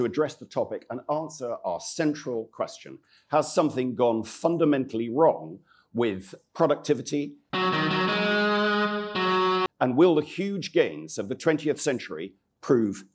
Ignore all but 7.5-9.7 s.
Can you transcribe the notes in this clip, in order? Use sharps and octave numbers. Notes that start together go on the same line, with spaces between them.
F#3
D#3
F#3
G#3
F#3